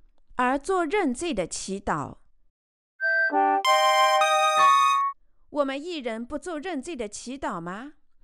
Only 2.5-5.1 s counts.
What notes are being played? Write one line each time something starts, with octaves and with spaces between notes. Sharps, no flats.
E5 G6
D4 G4
D#5 G5 C6
D#6
C#6 A6 A#6